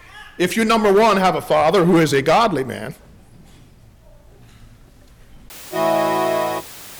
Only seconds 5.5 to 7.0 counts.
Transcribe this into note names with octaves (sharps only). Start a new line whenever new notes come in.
A2 E3 E4 F#4 D#5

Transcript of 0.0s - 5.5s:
if you, number one, have a father who is a godly man.